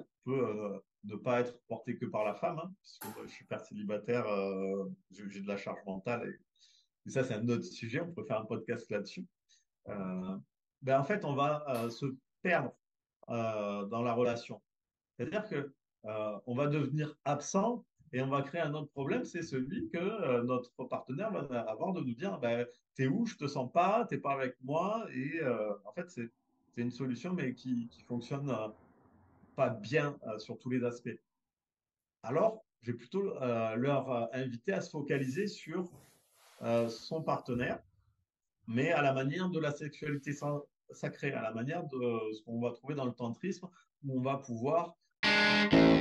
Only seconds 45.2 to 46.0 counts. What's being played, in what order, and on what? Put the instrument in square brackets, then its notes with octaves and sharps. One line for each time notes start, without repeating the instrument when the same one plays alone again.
[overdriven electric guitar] G#3 D4
[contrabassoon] A1 [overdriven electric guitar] D#2